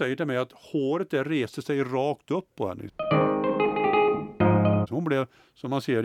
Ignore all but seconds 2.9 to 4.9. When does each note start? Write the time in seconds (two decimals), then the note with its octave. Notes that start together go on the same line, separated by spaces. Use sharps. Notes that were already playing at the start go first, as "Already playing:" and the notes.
2.99 D#5
3.11 D#3 G#3 C4 D5
3.44 C5
3.60 G#4
3.76 G#4
3.84 G4
3.93 G#4
4.40 G#2 F3 G#3 D#5
4.65 D#5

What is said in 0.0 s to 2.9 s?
säger till mig att håret där reste sig rakt upp på henne.